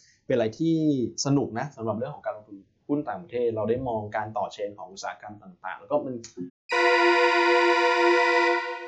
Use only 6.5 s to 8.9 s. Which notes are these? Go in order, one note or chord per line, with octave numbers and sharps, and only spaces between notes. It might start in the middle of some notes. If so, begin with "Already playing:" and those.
F4 B4 A#5 B6 D7 D#7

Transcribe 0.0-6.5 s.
เป็นอะไรที่สนุกนะสำหรับเรื่องของการลงทุน หุ้นต่างประเทศ เราได้มองการต่อ chain ของอุตสาหกรรมต่างๆ แล้วก็มัน